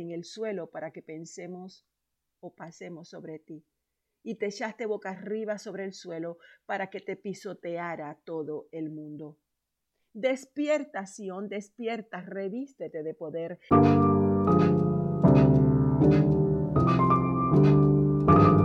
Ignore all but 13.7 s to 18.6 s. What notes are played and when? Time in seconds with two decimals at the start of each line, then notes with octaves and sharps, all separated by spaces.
13.71 G2 D3 G3 A#3 D6
14.47 G1 G2 F3 G#3 D#6
15.23 D2 C3 G3 D4
16.00 D#2 D3 G3 D4
16.75 C2 C3 F3 D#6
16.87 D6
16.99 C6
17.10 D6
17.51 D2 D3 G3
18.28 G#1 G2 F3 G#3 D6
18.36 D#6
18.45 D6